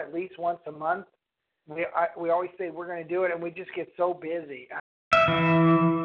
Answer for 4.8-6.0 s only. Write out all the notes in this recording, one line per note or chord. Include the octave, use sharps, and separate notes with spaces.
E5
E3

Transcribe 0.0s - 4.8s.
at least once a month. We I, we always say we're going to do it, and we just get so busy. I